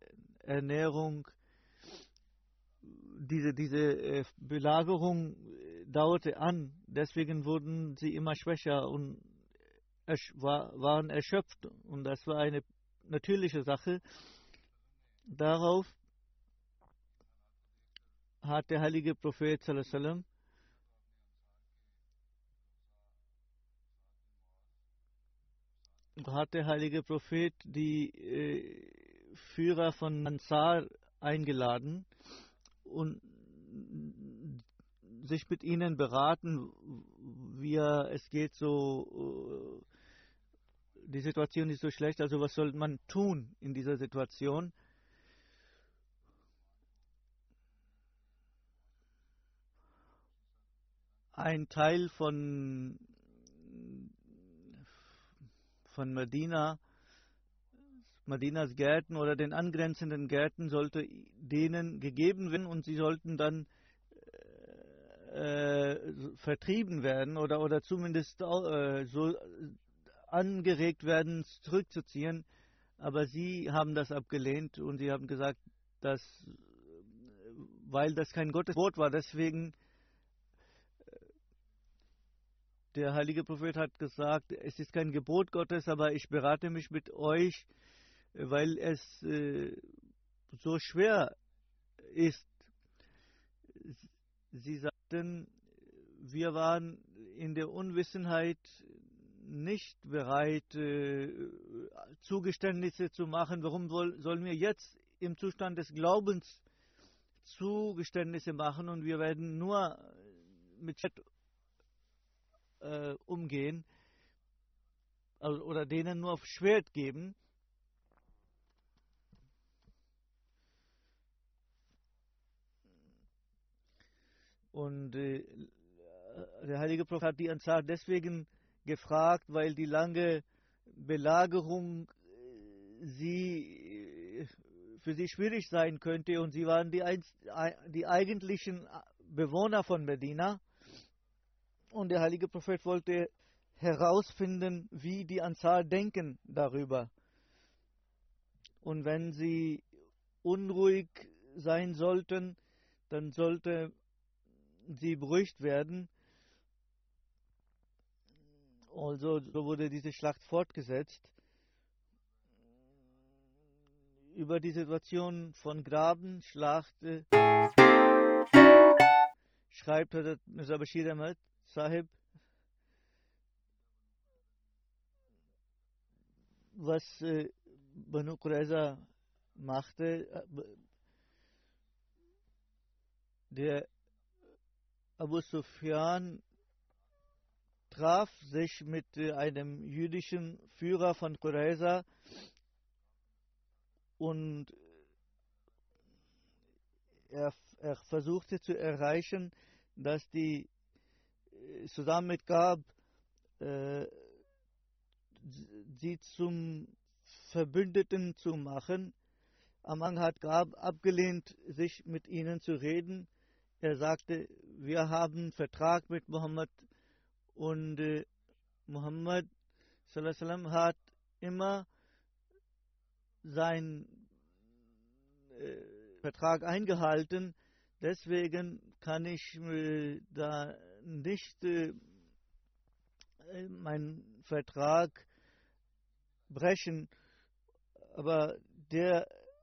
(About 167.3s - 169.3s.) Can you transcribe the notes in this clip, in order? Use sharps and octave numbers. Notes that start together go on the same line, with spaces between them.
A2 G#4
A#3 C4 D#4 G4 A4 C5
C#4 D#4 E4 F#4 D5
F#5 A5